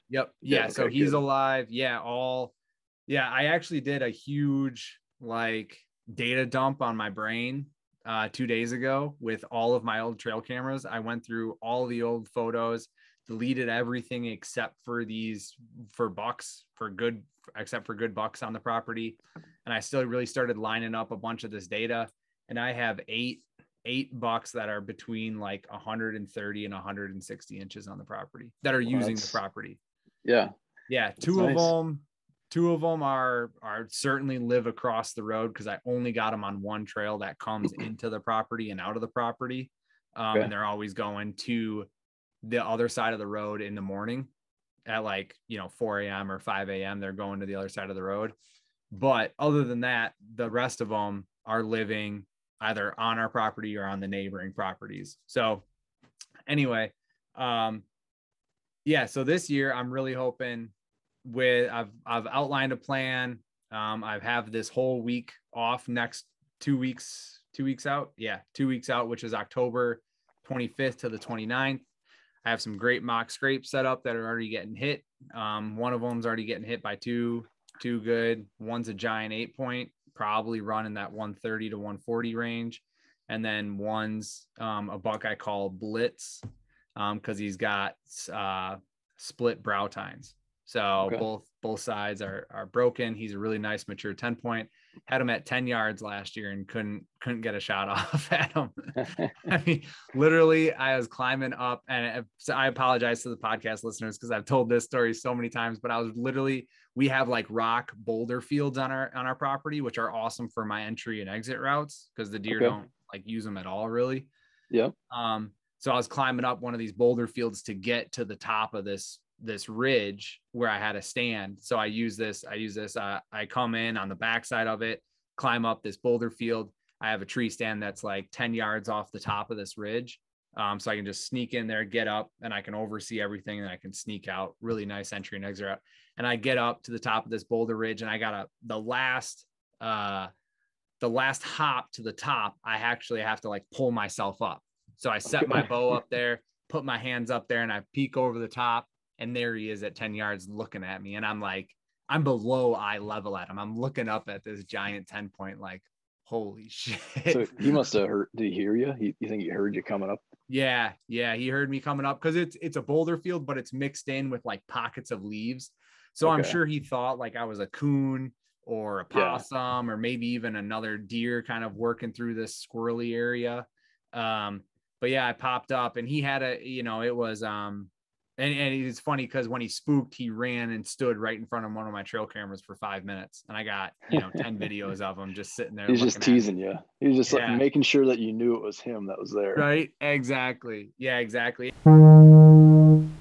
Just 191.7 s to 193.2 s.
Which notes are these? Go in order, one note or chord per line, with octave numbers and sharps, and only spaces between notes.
D#3